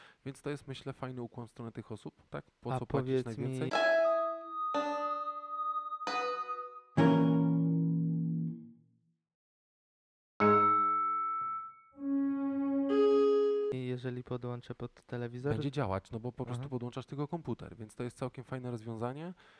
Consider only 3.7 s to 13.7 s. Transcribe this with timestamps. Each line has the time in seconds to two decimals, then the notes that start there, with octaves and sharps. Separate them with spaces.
3.71 E4 E5 G#5
4.04 D#6
4.74 D4
6.07 F#4 B4
6.97 A#2 E3 C#4 A#4
10.40 G#2 G#3 E6 C#7
11.96 C#4
12.89 G#4